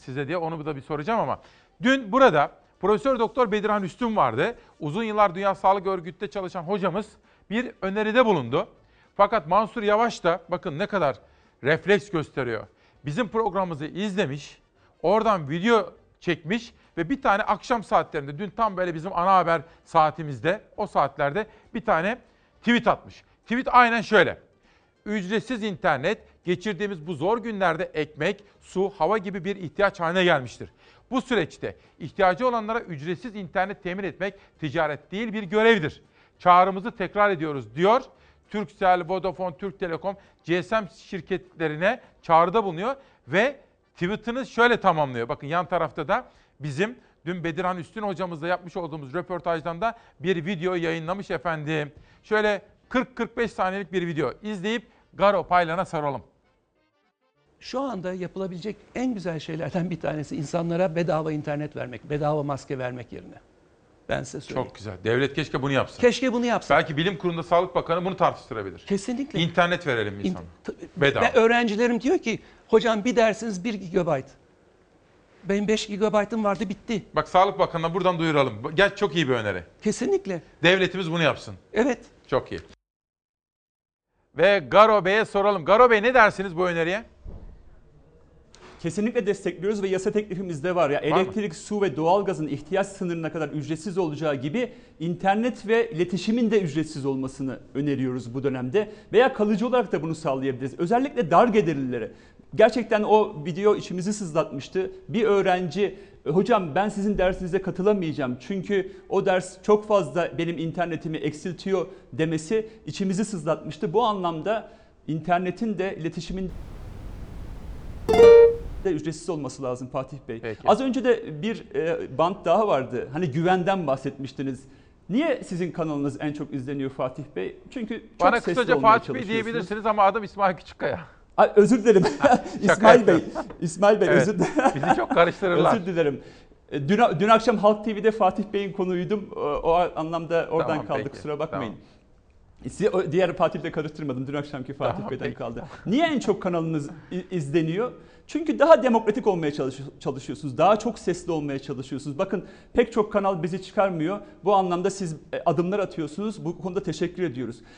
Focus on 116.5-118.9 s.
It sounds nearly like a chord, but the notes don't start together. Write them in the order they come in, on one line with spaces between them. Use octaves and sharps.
A4 F5 A#4 D5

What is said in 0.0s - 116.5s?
size diye onu da bir soracağım ama dün burada Profesör Doktor Bedirhan Üstün vardı. Uzun yıllar Dünya Sağlık Örgütü'nde çalışan hocamız bir öneride bulundu. Fakat Mansur Yavaş da bakın ne kadar refleks gösteriyor. Bizim programımızı izlemiş, oradan video çekmiş ve bir tane akşam saatlerinde dün tam böyle bizim ana haber saatimizde o saatlerde bir tane tweet atmış. Tweet aynen şöyle. Ücretsiz internet geçirdiğimiz bu zor günlerde ekmek, su, hava gibi bir ihtiyaç haline gelmiştir. Bu süreçte ihtiyacı olanlara ücretsiz internet temin etmek ticaret değil bir görevdir. Çağrımızı tekrar ediyoruz diyor. Turkcell, Vodafone, Türk Telekom, GSM şirketlerine çağrıda bulunuyor ve tweetini şöyle tamamlıyor. Bakın yan tarafta da bizim dün Bedirhan Üstün hocamızla yapmış olduğumuz röportajdan da bir video yayınlamış efendim. Şöyle 40-45 saniyelik bir video izleyip Garo Paylan'a saralım. Şu anda yapılabilecek en güzel şeylerden bir tanesi insanlara bedava internet vermek, bedava maske vermek yerine. Ben size söyleyeyim. Çok güzel. Devlet keşke bunu yapsın. Keşke bunu yapsın. Belki bilim kurulunda Sağlık Bakanı bunu tartıştırabilir. Kesinlikle. İnternet verelim insana. Bedava. Ve öğrencilerim diyor ki hocam bir dersiniz 1 GB. Benim 5 GB'ım vardı bitti. Bak Sağlık Bakanı'na buradan duyuralım. Gel çok iyi bir öneri. Kesinlikle. Devletimiz bunu yapsın. Evet. Çok iyi. Ve Garo Bey'e soralım. Garo Bey ne dersiniz bu öneriye? Kesinlikle destekliyoruz ve yasa teklifimizde var. Ya Var elektrik, su ve doğalgazın ihtiyaç sınırına kadar ücretsiz olacağı gibi internet ve iletişimin de ücretsiz olmasını öneriyoruz bu dönemde. Veya kalıcı olarak da bunu sağlayabiliriz. Özellikle dar gelirlilere. Gerçekten o video içimizi sızlatmıştı. Bir öğrenci hocam ben sizin dersinize katılamayacağım çünkü o ders çok fazla benim internetimi eksiltiyor demesi içimizi sızlatmıştı. Bu anlamda internetin de iletişimin